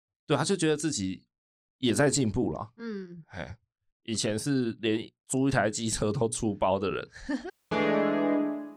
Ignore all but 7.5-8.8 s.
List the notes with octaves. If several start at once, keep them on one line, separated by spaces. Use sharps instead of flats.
E3 G#3 A3 D4 G#4